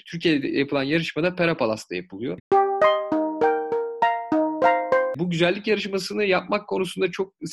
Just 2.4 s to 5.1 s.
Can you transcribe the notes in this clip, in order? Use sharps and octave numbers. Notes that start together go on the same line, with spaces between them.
G4
D#5 C6
D#4
A#4 G5
A#4
F5 A#5
D#4
C5 F5 A#5
C5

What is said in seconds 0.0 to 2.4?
Türkiye'de yapılan yarışmada Perapalas'ta yapılıyor.